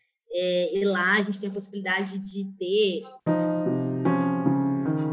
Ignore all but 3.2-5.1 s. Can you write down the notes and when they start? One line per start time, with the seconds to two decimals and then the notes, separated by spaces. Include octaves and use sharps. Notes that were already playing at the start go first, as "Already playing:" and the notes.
3.26 F3 D#4
3.66 C3
4.05 F3 C#4
4.46 C#3
4.86 D#3